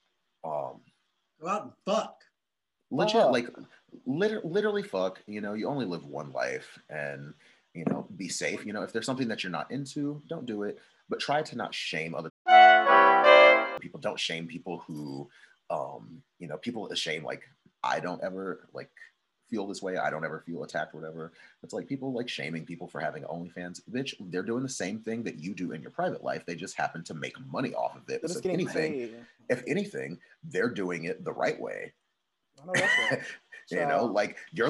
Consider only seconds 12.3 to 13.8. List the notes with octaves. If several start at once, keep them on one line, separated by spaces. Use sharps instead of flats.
A3 C#4 F4 E5 F#5
G3 C4 E4 G4 B4 C#5
A#3 C#4 E4 G4 C5 D5